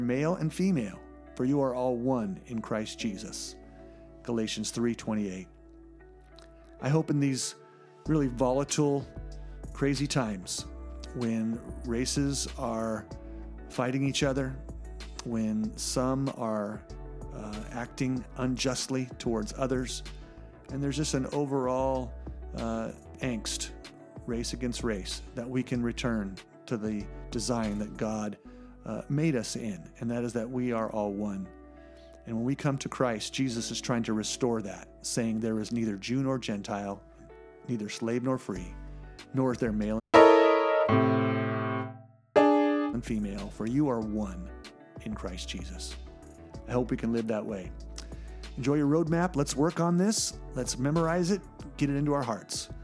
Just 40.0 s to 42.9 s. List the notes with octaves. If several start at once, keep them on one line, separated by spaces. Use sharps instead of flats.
E4 A4 A#4 C#5 D#5
A2 C3
D4 G#4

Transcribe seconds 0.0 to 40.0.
male and female, for you are all one in Christ Jesus. Galatians 3:28. I hope in these really volatile, crazy times when races are fighting each other, when some are uh, acting unjustly towards others, and there's just an overall uh, angst, race against race, that we can return to the design that God uh, made us in, and that is that we are all one. And when we come to Christ, Jesus is trying to restore that, saying there is neither Jew nor Gentile, neither slave nor free, nor is there male